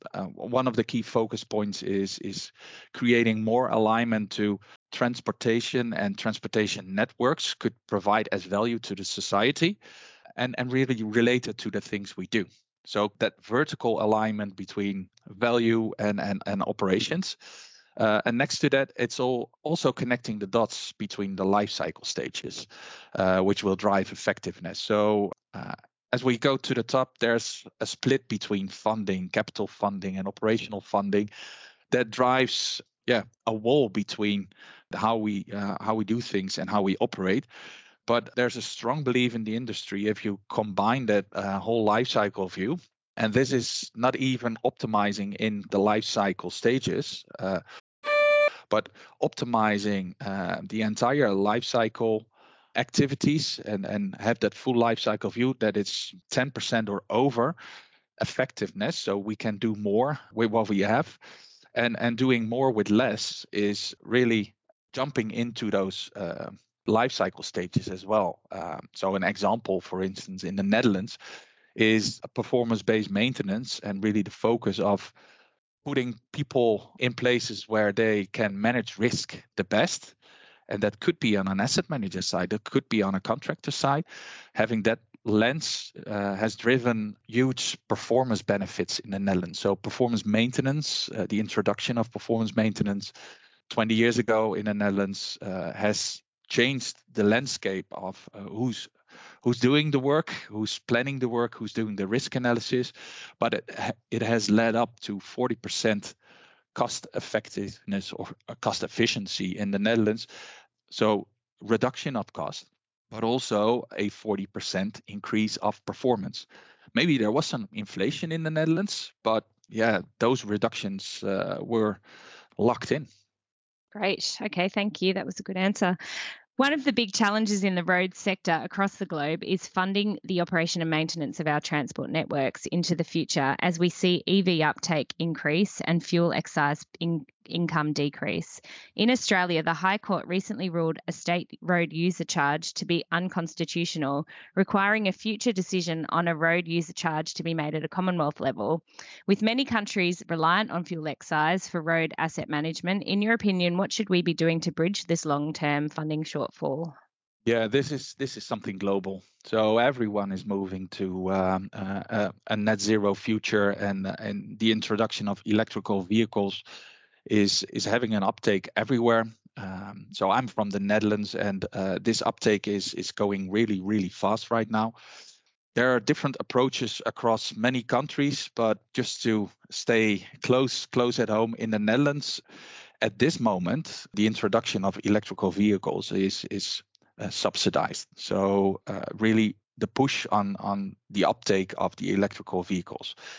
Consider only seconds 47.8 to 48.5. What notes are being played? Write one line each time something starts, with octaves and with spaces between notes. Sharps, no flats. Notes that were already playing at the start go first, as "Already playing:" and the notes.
D5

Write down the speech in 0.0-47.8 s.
Uh, one of the key focus points is is creating more alignment to transportation and transportation networks could provide as value to the society, and and really related to the things we do. So that vertical alignment between value and and, and operations. Uh, and next to that, it's all also connecting the dots between the life cycle stages, uh, which will drive effectiveness. So uh, as we go to the top, there's a split between funding, capital funding, and operational funding that drives yeah a wall between how we uh, how we do things and how we operate. But there's a strong belief in the industry if you combine that uh, whole life cycle view. And this is not even optimizing in the life cycle stages, uh,